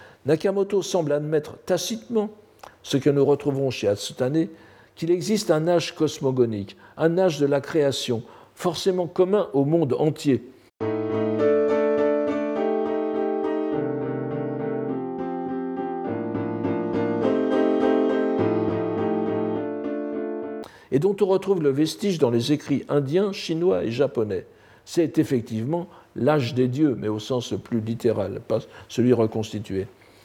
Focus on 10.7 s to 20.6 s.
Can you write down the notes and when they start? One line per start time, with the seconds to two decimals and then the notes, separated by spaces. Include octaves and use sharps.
10.80 A2 A3 D#4
11.09 A2 A3 D#4
11.39 A3 D4 A4 D5
11.68 A3 D4 A4 D5
11.97 A3 D4 A4 D5
12.27 A3 D4 A4 D5
12.55 A3 D#4 G4
12.84 A3 D#4 G4
13.13 A3 D#4 G4
13.43 A3 D#4 G4
13.72 C3 D#3 A3 D4
14.01 C3 D#3 A3 D4
14.30 C3 D#3 A3 D4
14.59 C3 D#3 A3 D4
14.88 F3 C4 G4
15.18 F3 C4 G4
15.46 F3 C4 G4
15.76 F3 C4 G4
16.04 A2 F3 A#3 D4
16.34 A2 F3 A#3 D4
16.64 A2 F3 A#3 D4
16.93 A2 F3 A#3 D4
17.21 A3 C4 D#4 G4 C5
17.50 A3 C4 D#4 G4 C5
17.80 A3 C4 D#4 G4 C5
18.09 A3 C4 D#4 G4 C5
18.38 A2 F3 A3 D#4 G4
18.68 A2 F3 A3 D#4 G4
18.96 A2 F3 A3 D#4 G4
19.25 A2 F3 A3 D#4 G4
19.54 A3 D4 F4
19.84 A3 D4 F4
20.13 A3 D4 F4
20.42 A3 D4 F4